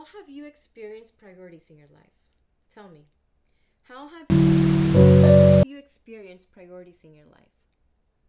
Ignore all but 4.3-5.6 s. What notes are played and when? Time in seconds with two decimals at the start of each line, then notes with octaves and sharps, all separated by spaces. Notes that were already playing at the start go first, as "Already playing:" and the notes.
Already playing: E2 D3 F#3 E4
4.94 F#2 C#3 F#3 B4
5.24 D5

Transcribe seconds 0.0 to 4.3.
have you experienced priorities in your life? Tell me. How have